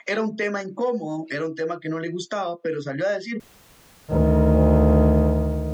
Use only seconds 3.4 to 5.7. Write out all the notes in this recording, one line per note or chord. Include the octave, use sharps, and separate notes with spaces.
D2 D#3